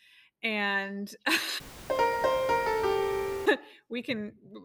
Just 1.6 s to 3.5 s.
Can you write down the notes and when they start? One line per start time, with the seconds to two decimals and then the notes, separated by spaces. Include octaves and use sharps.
1.90 C5
1.99 A#4
2.24 C5
2.49 A#4
2.66 A4
2.83 G4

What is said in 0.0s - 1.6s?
and